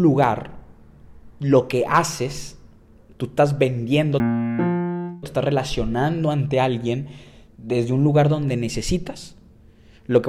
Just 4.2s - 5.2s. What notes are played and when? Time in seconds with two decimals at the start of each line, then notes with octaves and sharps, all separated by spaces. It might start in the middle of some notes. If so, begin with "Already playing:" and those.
Already playing: A#2
4.59 F3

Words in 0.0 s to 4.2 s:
lugar, lo que haces, tú estás vendiendo,